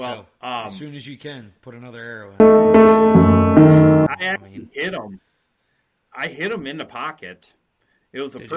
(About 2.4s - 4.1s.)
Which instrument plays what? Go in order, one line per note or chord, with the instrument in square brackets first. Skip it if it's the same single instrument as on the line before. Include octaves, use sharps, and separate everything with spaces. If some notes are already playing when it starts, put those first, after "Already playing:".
Already playing: [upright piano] A3 D#4
A3
F#2
D#3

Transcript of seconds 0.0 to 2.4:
Well, so um, as soon as you can, put another arrow in.